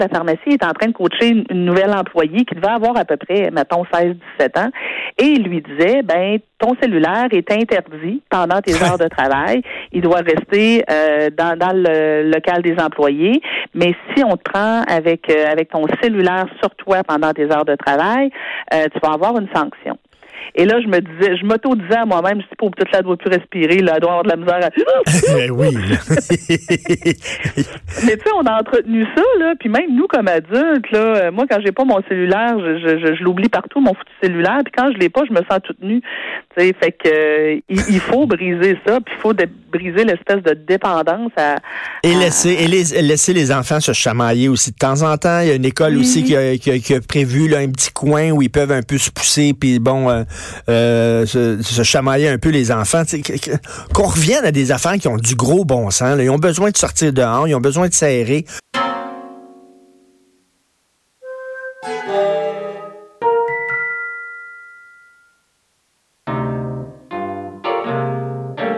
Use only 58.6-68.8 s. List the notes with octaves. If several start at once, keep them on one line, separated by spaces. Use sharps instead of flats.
F#3 A#3 C4 C#4 C5 D5
C5
B3 G#4 A4 F#5
E3 G3 G4
A4
G#4
A#4
B6
F6 B6
D2 C3 D#4
G2 F4
F4 G4 A4 A#4 C#5 D5
C3 G#3 A#3
G3 A3 A#3 C#4 D4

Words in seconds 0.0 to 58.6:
la pharmacie est en train de coacher une, une nouvelle employée qui devait avoir à peu près, mettons, 16-17 ans, et il lui disait, ben, ton cellulaire est interdit pendant tes heures de travail. Il doit rester euh, dans, dans le local des employés. Mais si on te prend avec euh, avec ton cellulaire sur toi pendant tes heures de travail, euh, tu vas avoir une sanction. Et là, je me disais, je m'auto-disais à moi-même, je dis, pauvre petite, là, elle doit plus respirer, là, elle doit avoir de la misère à... ben oui. Mais tu sais, on a entretenu ça, là, puis même nous, comme adultes, là, euh, moi, quand j'ai pas mon cellulaire, je, je, je, je l'oublie partout, mon foutu cellulaire, puis quand je l'ai pas, je me sens toute nue. Tu sais, fait que euh, il, il faut briser ça, puis il faut briser l'espèce de dépendance à... Et à- laisser, et les- laisser les enfants se chamailler aussi de temps en temps. Il y a une école Oui. aussi qui a, qui a- qui a prévu là, un petit coin où ils peuvent un peu se pousser, puis bon, euh, euh, se, se chamailler un peu les enfants. Qu'on revienne à des affaires qui ont du gros bon sens. là. Ils ont besoin de sortir dehors, ils ont besoin de s'aérer,